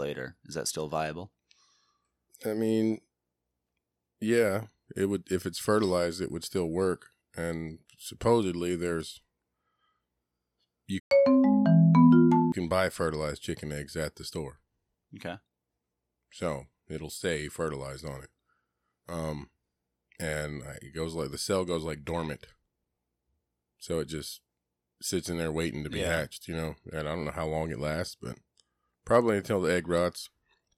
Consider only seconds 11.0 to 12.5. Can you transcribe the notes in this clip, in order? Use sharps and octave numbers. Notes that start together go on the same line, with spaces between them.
C#5
C4
G#3
E3
B3
F4
A5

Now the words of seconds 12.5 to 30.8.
can buy fertilized chicken eggs at the store. Okay. So it'll stay fertilized on it. Um, and it goes like the cell goes like dormant. So it just sits in there waiting to be Yeah. hatched, you know. And I don't know how long it lasts, but probably until the egg rots.